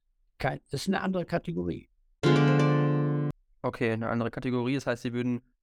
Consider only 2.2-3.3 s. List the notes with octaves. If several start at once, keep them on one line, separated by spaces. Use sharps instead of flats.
D3 F3 G#3 B3 F5
D5
C5
D5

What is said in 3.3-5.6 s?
Okay, eine andere Kategorie. Das heißt, Sie würden